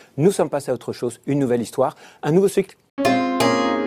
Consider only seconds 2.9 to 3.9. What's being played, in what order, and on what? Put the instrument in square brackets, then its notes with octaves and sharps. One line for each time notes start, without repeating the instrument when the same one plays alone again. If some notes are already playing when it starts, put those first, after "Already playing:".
[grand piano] C#4
[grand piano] G#3 C4 [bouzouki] F4
[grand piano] A#3 C#4 [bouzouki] G#4
[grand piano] D#4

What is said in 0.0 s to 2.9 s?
Nous sommes passés à autre chose, une nouvelle histoire, un nouveau cycle